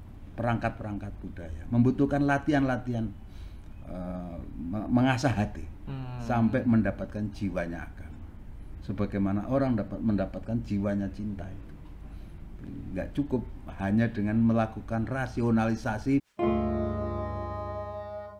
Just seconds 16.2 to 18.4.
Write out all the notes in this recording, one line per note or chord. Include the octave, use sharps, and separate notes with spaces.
C#2 G2 G#3 A3 F4 D#5